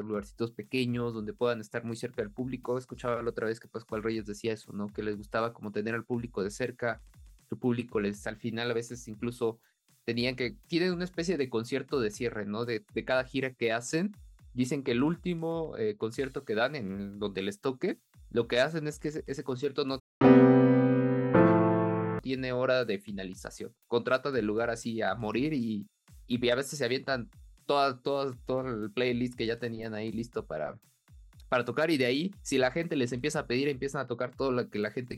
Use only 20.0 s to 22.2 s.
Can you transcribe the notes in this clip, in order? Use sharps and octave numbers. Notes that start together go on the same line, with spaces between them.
C3 G3 B3
A2 F3 A3